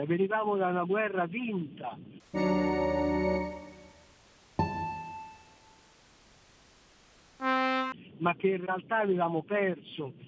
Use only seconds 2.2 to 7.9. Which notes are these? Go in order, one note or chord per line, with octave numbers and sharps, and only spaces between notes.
D#2 F#3 D4 A#5 C#7
A5
C4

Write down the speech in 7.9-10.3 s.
ma che in realtà avevamo perso